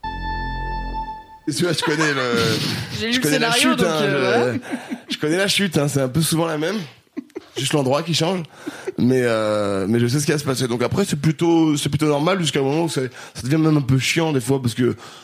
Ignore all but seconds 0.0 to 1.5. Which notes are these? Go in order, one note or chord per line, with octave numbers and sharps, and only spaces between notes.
F1 A5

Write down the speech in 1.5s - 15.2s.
Tu vois, je connais le. J'ai je le connais la chute. donc, hein, euh, je, connais la chute. Hein, c'est un peu souvent la même. Juste l'endroit qui change, mais euh, mais je sais ce qui va se passer. Donc après c'est plutôt c'est plutôt normal jusqu'à un moment où ça devient même un peu chiant des fois parce que